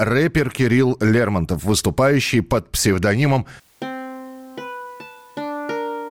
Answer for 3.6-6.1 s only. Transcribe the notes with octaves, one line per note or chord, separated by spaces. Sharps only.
C4
B4
A5
D4
A#4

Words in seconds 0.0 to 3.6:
рэпер Кирилл Лермонтов, выступающий под псевдонимом